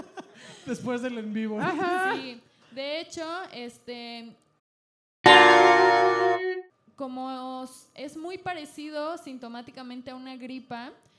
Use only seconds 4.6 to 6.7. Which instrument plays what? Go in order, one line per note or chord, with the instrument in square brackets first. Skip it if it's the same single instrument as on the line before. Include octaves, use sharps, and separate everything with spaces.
[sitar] A#2 F4 [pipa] D3 [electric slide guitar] F#4